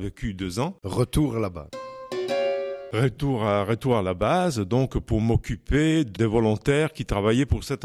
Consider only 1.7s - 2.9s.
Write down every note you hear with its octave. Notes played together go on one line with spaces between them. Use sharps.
C5
F#4 D5 F5
G4 C#5 F5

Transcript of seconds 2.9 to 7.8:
Retour à retour à la base donc pour m'occuper des volontaires qui travaillaient pour cette